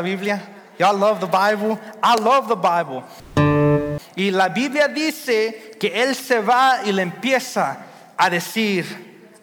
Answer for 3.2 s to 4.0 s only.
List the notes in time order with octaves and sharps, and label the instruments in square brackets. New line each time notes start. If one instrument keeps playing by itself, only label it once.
[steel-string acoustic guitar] D3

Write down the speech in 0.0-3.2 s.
Biblia? Y'all love the Bible? I love the Bible.